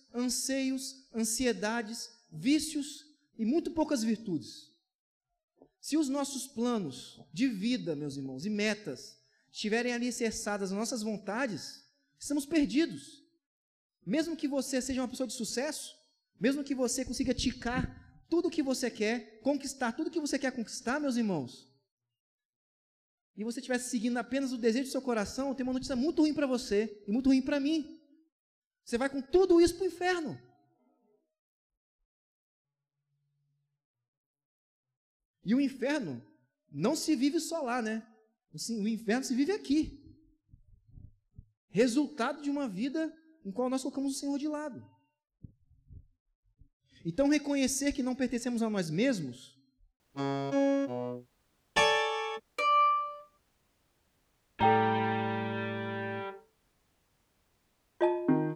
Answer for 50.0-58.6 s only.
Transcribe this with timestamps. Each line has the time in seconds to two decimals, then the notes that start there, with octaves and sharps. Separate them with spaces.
50.17 C#3
50.52 C#4
50.87 B2
51.76 A4 C#5 D5 G#5 A5
52.58 D5
54.61 A2 G3 A4 G5 A#5
58.01 F4 D#5 A5
58.28 D#3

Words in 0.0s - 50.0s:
anseios, ansiedades, vícios e muito poucas virtudes. Se os nossos planos de vida, meus irmãos, e metas estiverem ali cessadas as nossas vontades, estamos perdidos. Mesmo que você seja uma pessoa de sucesso, mesmo que você consiga ticar tudo o que você quer, conquistar tudo o que você quer conquistar, meus irmãos, e você estivesse seguindo apenas o desejo do seu coração, eu tenho uma notícia muito ruim para você e muito ruim para mim. Você vai com tudo isso para o inferno. E o inferno não se vive só lá, né? Assim, o inferno se vive aqui. resultado de uma vida em qual nós colocamos o Senhor de lado. Então, reconhecer que não pertencemos a nós mesmos